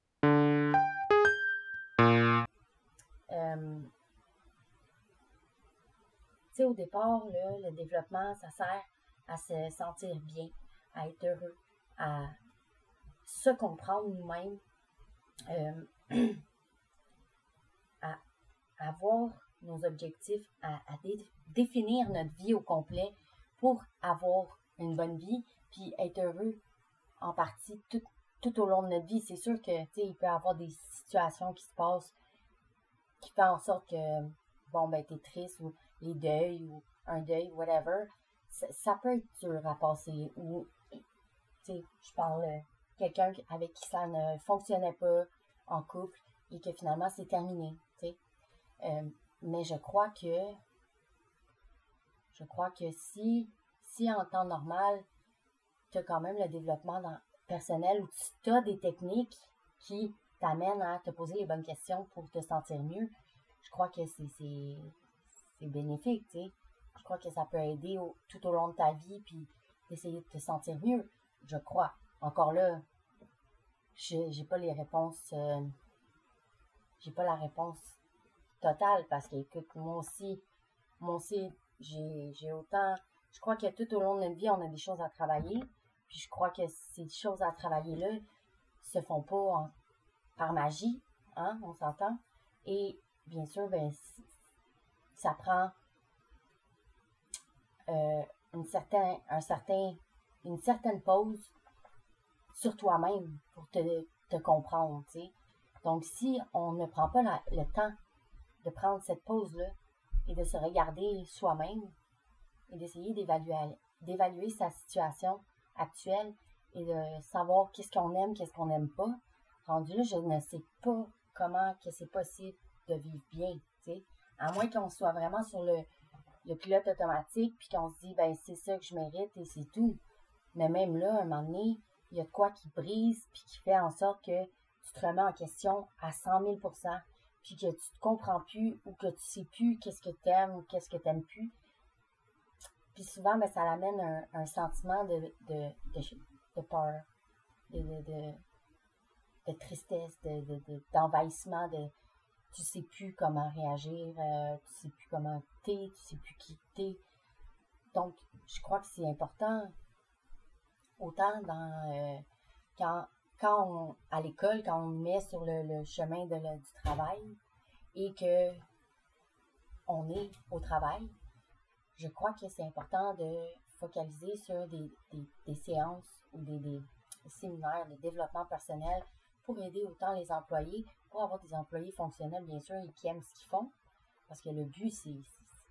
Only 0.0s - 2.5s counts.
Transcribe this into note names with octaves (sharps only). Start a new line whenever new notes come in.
D3
G5
G#4
G6
A#2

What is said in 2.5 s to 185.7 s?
Euh, au départ, le développement, ça sert à se sentir bien, à être heureux, à se comprendre nous-mêmes, euh, à, avoir nos objectifs, à, définir notre vie au complet pour avoir une bonne vie, puis être heureux en partie tout, tout au long de notre vie. C'est sûr que, il peut y avoir des situations qui se passent qui font en sorte que, bon, ben, t'es triste ou les deuils ou un deuil, whatever. Ça, peut être dur à passer ou, je parle quelqu'un avec qui ça ne fonctionnait pas en couple et que finalement c'est terminé. Euh, mais je crois que je crois que si, si en temps normal, tu as quand même le développement personnel où tu as des techniques qui t'amènent à te poser les bonnes questions pour te sentir mieux, je crois que c'est, bénéfique, tu sais. Je crois que ça peut aider tout au long de ta vie, puis d'essayer de te sentir mieux. Je crois. Encore là, je j'ai pas les réponses, euh, j'ai pas la réponse totale parce que, écoute, moi aussi, moi aussi, j'ai autant, je crois que tout au long de notre vie, on a des choses à travailler. Puis je crois que ces choses à travailler-là se font pas par magie, hein, on s'entend. Et bien sûr, ben, ça prend euh, une, une certaine pause sur toi-même pour te, te comprendre. sais. Donc, si on ne prend pas le temps de prendre cette pause-là et de se regarder soi-même et d'essayer d'évaluer, d'évaluer sa situation actuelle et de savoir qu'est-ce qu'on aime, qu'est-ce qu'on n'aime pas, rendu là, je ne sais pas comment que c'est possible de vivre bien, tu sais. À moins qu'on soit vraiment sur le, pilote automatique, puis qu'on se dit, ben, c'est ça que je mérite et c'est tout. Mais même là, un moment donné, il y a de quoi qui brise, puis qui fait en sorte que tu te remets en question à 100 000% puis que tu te comprends plus ou que tu sais plus qu'est-ce que tu aimes ou qu'est-ce que tu n'aimes plus. Puis souvent, ben, ça l'amène un, sentiment de, de, de, peur, de, de, de tristesse, d'envahissement, de, tu sais plus comment réagir, euh, tu sais plus comment t'es, tu sais plus qui t'es. Donc, je crois que c'est important, autant dans euh, quand, quand on, à l'école, quand on met sur le, chemin de du travail et que on est au travail, je crois que c'est important de focaliser sur des, des, séances ou des, des, séminaires de développement personnel pour aider autant les employés, pour avoir des employés fonctionnels, bien sûr, et qui aiment ce qu'ils font. Parce que le but, c'est,